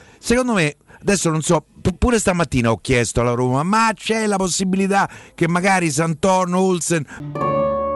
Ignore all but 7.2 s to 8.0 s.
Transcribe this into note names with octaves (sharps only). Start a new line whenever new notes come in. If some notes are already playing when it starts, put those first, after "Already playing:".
Already playing: D3
D5
D2 C#5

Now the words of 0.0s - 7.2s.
Secondo me, adesso non so, pu- pure stamattina ho chiesto alla Roma, ma c'è la possibilità che magari Santorno, Olsen,